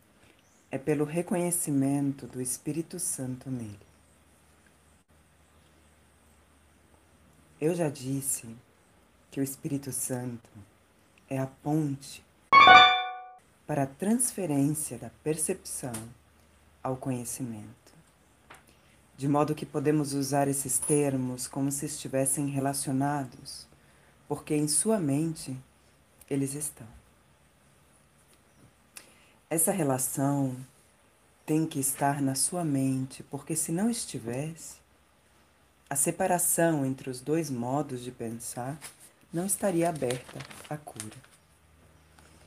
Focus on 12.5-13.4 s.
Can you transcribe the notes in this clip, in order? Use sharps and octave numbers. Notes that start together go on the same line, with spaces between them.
C#6
D6
F#5
D6